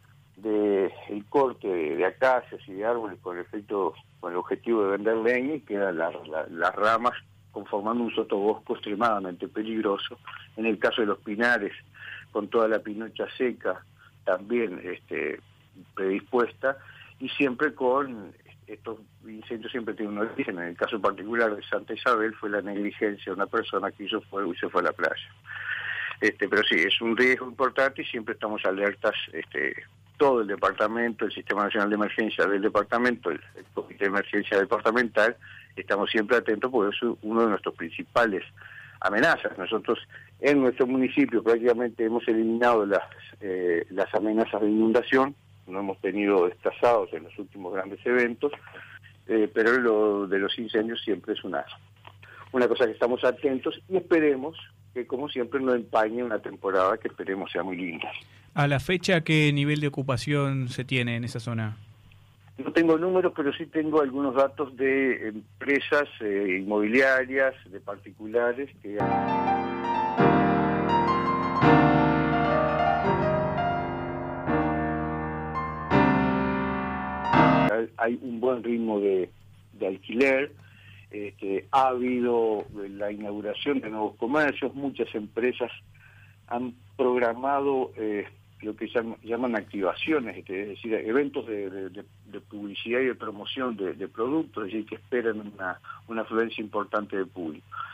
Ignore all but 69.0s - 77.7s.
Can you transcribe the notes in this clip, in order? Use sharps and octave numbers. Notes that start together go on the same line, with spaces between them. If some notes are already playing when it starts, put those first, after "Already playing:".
Already playing: F2 C3 G3 A#3 D4 G5 A5
G5
A5
G5
A#5
A5
F1 F2 D#3 G3 A#3
A#5
C6
C6
C6
C6
D2 C3 D#3 A#3 D4 A#5
A5
F5
D5
D#5
D#5
F5
G5
G1 F2 C3 G3 A#5
D#5
F5
D#2 D#3 A#3 D4
C6
D2 C3 G3 D4 A#5
A#5
C2 C3 D#3 A#3 D#4 A5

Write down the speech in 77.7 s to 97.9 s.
hay, un buen ritmo de, alquiler, eh, que ha habido la inauguración de nuevos comercios, muchas empresas han programado eh, lo que llaman, activaciones, es decir, eventos de, publicidad y de promoción de, productos, es decir, que esperan una, una afluencia importante de público.